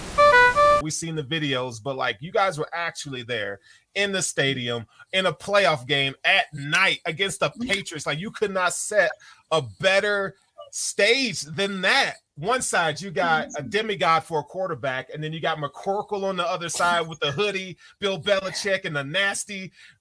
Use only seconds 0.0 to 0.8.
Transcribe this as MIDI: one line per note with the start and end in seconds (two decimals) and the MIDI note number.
0.18 0.28 74
0.33 0.47 71
0.56 0.76 74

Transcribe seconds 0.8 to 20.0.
We've seen the videos, but like you guys were actually there in the stadium in a playoff game at night against the Patriots. Like, you could not set a better stage than that one side you got a demigod for a quarterback, and then you got McCorkle on the other side with the hoodie, Bill Belichick, and the nasty